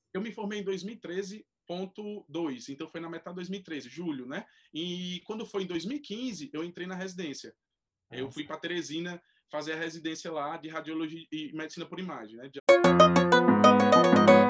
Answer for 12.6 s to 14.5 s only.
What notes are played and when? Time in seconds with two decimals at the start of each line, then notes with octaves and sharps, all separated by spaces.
12.69 F4 C#5
12.84 F2 C#5
13.00 F4 D#5
13.16 F3 C#5
13.32 B3 B4
13.48 G#2
13.64 B3 D#5
13.80 B3 C#5
13.92 F3 D#5
14.04 C#5
14.12 G#2 D#5
14.28 B3 C#5